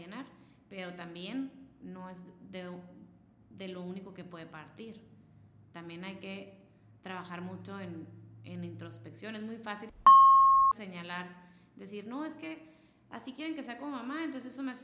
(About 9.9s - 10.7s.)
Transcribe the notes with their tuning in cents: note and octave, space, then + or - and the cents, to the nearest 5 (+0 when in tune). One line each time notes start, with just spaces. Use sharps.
C#6 -40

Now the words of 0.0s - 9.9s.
llenar, pero también no es de, de lo único que puede partir. También hay que trabajar mucho en, en introspección. Es muy fácil